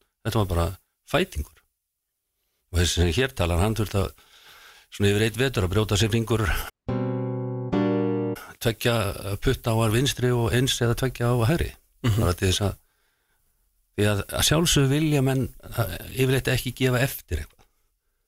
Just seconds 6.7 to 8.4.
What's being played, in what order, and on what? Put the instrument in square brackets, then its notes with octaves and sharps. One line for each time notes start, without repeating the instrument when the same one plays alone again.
[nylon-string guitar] B2 G3 C4
A#2 G3 A#3 D4 F#4